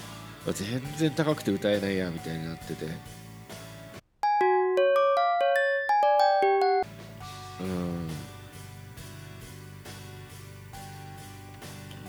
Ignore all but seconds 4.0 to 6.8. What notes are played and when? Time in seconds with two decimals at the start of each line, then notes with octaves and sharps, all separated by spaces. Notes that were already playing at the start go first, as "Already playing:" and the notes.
4.23 G#5
4.41 F#4
4.77 C#5
4.96 D6
5.17 F5
5.41 C#5
5.56 A6
5.89 G#5
6.03 D5
6.20 G5
6.42 G4
6.62 F#5